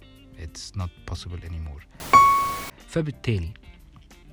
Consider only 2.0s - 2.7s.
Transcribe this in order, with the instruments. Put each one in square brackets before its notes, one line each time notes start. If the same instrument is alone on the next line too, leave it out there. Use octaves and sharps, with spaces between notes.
[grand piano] C#6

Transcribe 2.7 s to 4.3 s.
فبالتالي